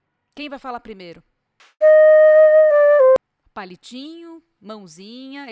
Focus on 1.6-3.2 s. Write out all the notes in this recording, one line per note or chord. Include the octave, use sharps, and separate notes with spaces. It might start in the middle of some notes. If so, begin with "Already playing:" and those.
D#5
D5
C5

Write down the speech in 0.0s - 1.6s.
quem vai falar primeiro?